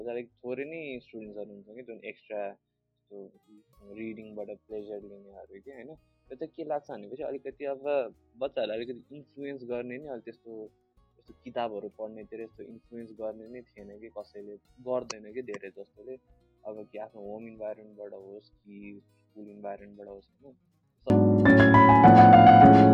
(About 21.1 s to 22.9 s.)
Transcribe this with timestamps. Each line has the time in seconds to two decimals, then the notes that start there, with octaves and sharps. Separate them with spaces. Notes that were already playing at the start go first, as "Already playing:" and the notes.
Already playing: G#2 F#3 B3 D4
21.45 A2 F#3 C#4 A6
21.60 G#6
21.74 B5
21.89 G#5
22.03 A2 F3 B3 D4 F#5
22.18 F#5
22.33 F5
22.47 F#5
22.61 A2 F3 G#3 C#4 F#5